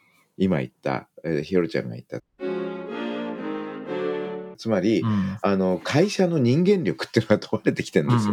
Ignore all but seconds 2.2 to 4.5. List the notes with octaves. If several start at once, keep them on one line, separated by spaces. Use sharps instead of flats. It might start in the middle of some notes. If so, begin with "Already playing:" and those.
F3 G#3 C#4 F#4
F3 A#3 D4 G#4
D#3 G#3 C4
D3 F#3 A3 D4 C5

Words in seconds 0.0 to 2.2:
今言った、えーひろちゃんが言った。